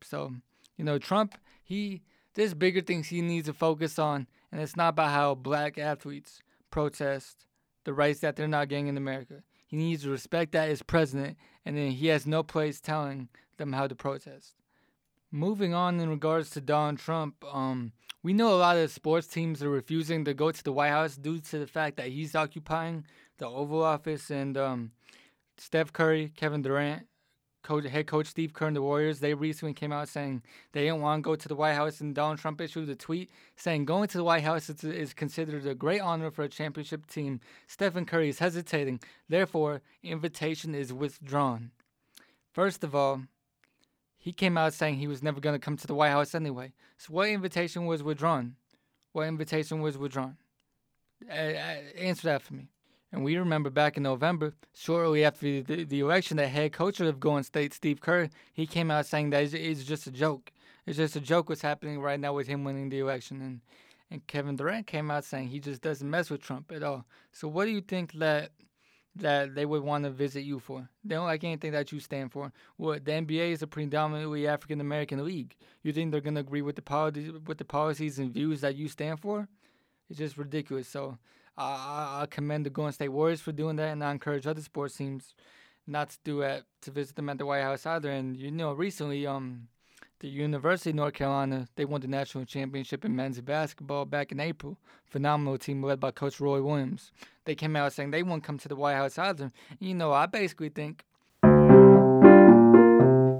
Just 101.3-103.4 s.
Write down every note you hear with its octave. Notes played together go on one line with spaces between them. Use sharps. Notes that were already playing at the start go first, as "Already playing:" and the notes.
D2
C3 G3 C4
C3
G3 D4 F4
A#2
A#3 F4
C3